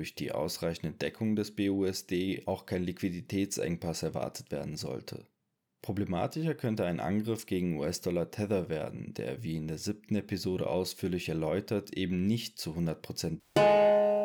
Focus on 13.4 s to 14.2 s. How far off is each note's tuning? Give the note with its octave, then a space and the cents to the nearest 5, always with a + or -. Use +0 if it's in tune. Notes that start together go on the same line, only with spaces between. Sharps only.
G#3 +0 A4 +0 F#5 +10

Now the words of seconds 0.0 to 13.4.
durch die ausreichende Deckung des BUSD auch kein Liquiditätsengpass erwartet werden sollte. Problematischer könnte ein Angriff gegen US-Dollar Tether werden, der, wie in der siebten Episode ausführlich erläutert, eben nicht zu 100%